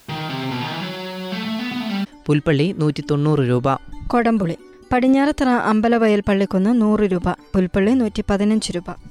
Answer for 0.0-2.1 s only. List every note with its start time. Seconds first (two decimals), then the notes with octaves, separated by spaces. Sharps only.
0.09 D#3
0.29 C3
0.51 B2
0.61 D#3
0.71 E3
0.80 F#3
1.32 A3
1.45 A3
1.59 B3
1.72 B3
1.80 A3
1.89 G3